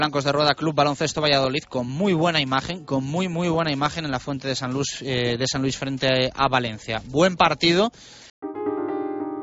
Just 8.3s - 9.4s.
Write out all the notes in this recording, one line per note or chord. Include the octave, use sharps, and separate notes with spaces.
D#4 G4
F4 G#4
D#4 G4
D4 F4
D#4 G4
D#4 G4